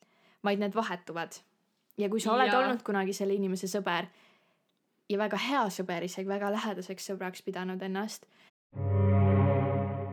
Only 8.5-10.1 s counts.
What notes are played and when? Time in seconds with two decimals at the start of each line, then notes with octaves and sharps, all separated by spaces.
8.75 G2 C#3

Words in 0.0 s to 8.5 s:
vaid need vahetuvad. ja kui sa oled Jaa. olnud kunagi selle inimese sõber ja väga hea sõber, isegi väga lähedaseks sõbraks pidanud ennast,